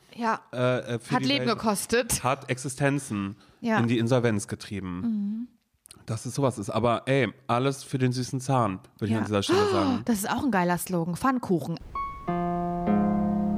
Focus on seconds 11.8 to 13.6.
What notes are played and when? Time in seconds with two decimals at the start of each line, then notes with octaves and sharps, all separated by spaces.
11.95 C#6
12.27 F3
12.86 G#2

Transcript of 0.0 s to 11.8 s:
Ja. Äh, äh, Hat Leben Welt- gekostet. hat Existenzen Ja. in die Insolvenz getrieben. Dass es sowas ist. Aber ey, alles für den süßen Zahn, würde ich Ja. an dieser Stelle sagen. Das ist auch ein geiler Slogan. Pfannkuchen.